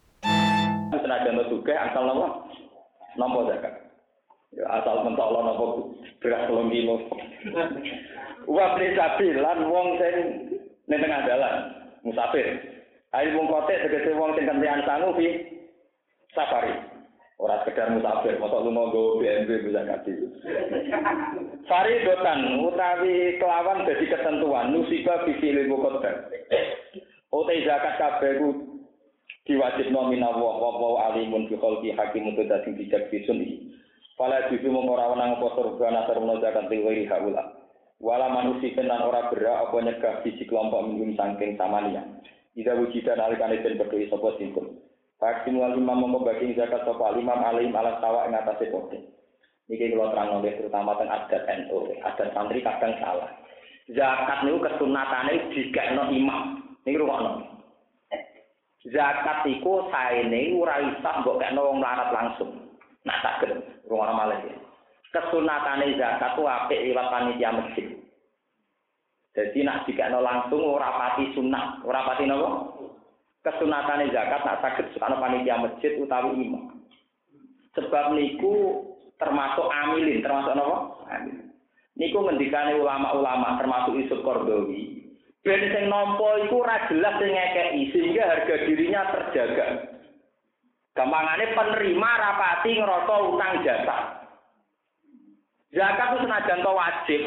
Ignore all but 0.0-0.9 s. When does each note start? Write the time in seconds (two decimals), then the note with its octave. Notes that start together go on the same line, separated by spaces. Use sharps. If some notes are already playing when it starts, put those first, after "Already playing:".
0.24 G#2 E3 A5